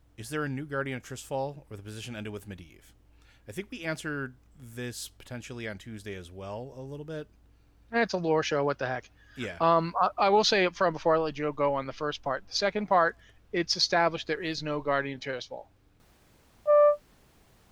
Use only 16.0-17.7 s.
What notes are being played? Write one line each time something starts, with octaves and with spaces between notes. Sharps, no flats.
D5